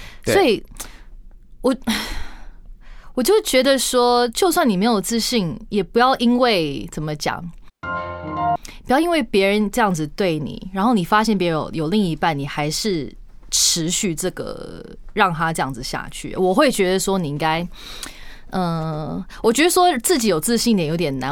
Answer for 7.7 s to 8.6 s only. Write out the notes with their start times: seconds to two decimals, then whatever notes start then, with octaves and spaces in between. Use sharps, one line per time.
7.83 F2 C6 F6
8.23 D#3 C6
8.37 F5 A#5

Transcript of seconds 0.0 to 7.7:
所以我我就觉得说，就算你没有自信，也不要因为怎么讲，